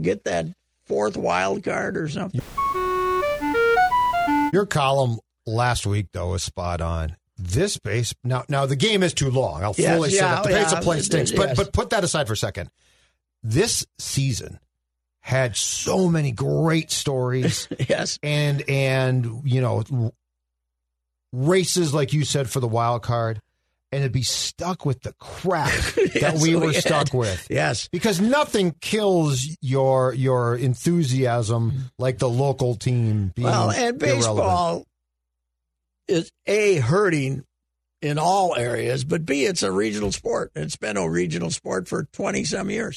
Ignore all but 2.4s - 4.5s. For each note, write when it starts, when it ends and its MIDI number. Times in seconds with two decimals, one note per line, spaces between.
2.58 2.70 85
2.74 3.19 66
3.22 3.34 74
3.41 3.52 62
3.54 3.73 70
3.76 3.86 78
3.91 4.11 83
4.13 4.25 77
4.27 4.49 62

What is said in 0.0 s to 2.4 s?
get that fourth wild card or something.